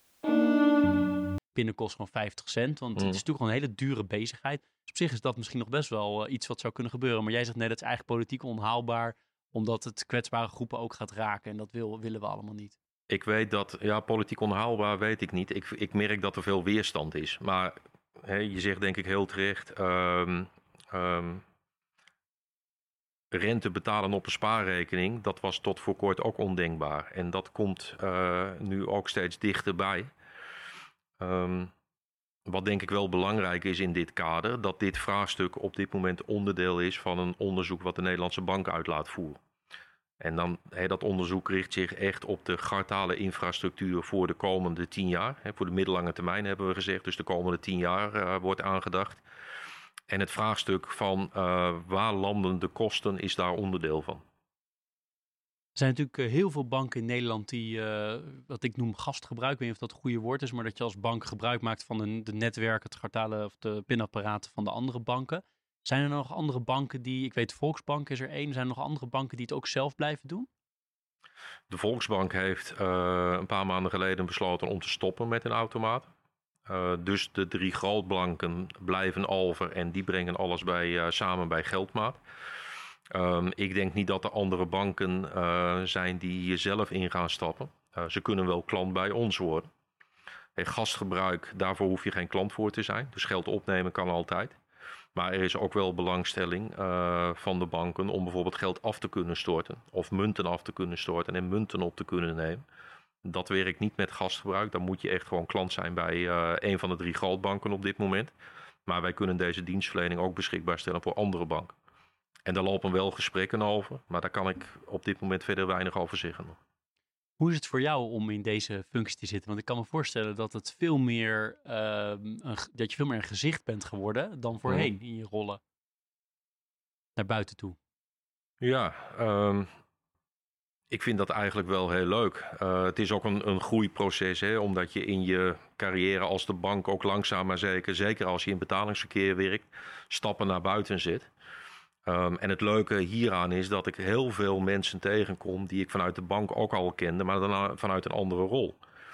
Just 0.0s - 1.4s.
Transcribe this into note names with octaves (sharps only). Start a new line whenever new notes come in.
A#3 D4 D#4
F#2